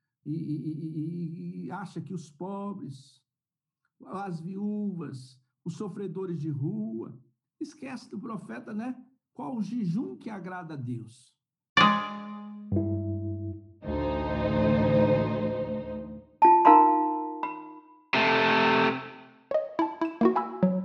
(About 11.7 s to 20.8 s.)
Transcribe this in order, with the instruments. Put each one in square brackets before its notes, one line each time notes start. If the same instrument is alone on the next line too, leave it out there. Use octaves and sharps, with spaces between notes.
[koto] G#3 D5
[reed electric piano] G2 E4
[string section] A1 D2 D#4 C5
[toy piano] F4 A5
D#4 A#4 F5 A5 A#5 C6
B5
[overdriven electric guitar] C3 A3
[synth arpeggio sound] C#5 D#5
E4 A5
E4 E7
A#3 E4 F#4
F5 G#5 B5 E6
F#3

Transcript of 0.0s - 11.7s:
e, e, e acha que os pobres, as viúvas, os sofredores de rua, esquece do profeta, né? Qual o jejum que agrada a Deus?